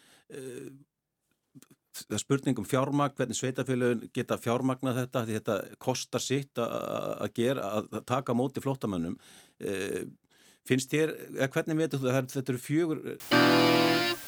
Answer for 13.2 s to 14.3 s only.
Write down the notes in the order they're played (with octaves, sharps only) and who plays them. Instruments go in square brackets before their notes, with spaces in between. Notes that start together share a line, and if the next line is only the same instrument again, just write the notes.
[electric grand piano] B2 D4 G6 [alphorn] E3 [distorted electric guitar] F4 D5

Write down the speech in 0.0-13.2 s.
Eh, það er spurning um fjármagn, hvernig sveitafélagin geta fjármagna þetta, því þetta kostar sitt að gera, að taka móti flottamannum. Eh, finnst þér, eða hvernig veitur þú að þetta eru fjögur,